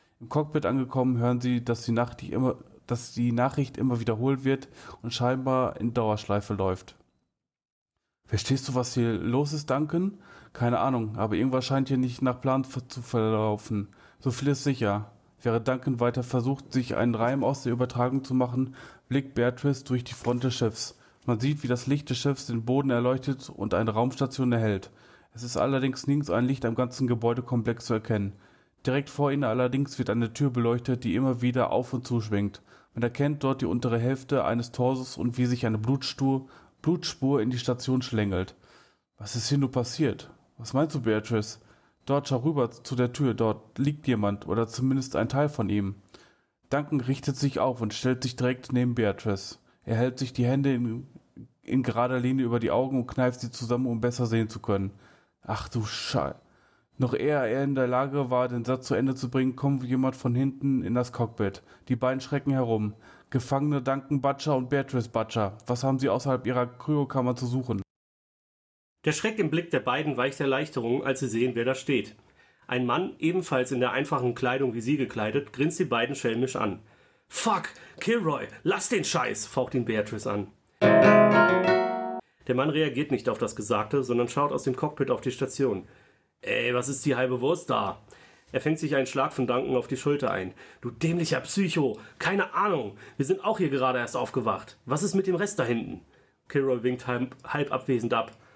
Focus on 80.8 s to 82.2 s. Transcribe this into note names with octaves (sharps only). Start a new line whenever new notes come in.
C3 E3 F#3 G#3
C3 G#3 B4
A#3 F4 A#4 C#5
F#3
F#4 E5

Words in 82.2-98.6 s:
Der Mann reagiert nicht auf das Gesagte, sondern schaut aus dem Cockpit auf die Station. Ey, was ist die halbe Wurst da? Er fängt sich einen Schlag von Duncan auf die Schulter ein. Du dämlicher Psycho! Keine Ahnung! Wir sind auch hier gerade erst aufgewacht. Was ist mit dem Rest da hinten? Kilroy winkt halb, halb abwesend ab.